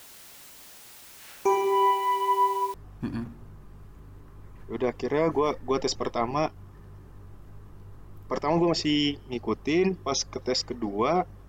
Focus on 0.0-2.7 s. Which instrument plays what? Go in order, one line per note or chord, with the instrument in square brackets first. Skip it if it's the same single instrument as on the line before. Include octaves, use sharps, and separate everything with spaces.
[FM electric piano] G4 [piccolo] B5